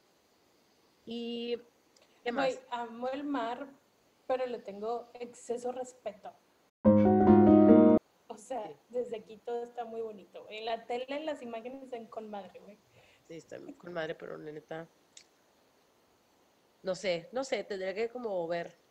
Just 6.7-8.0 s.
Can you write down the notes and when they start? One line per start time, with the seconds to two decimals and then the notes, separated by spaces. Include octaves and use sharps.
6.85 G#2 C5
7.05 F#4
7.20 F#4
7.27 G#2 F4
7.47 D#4
7.68 A#3 D#4